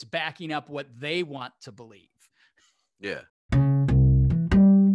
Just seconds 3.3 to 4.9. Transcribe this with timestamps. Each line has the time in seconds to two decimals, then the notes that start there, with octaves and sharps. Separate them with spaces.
3.52 C#3
3.88 C2
4.30 E3
4.51 G3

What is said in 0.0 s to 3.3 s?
backing up what they want to believe. Yeah.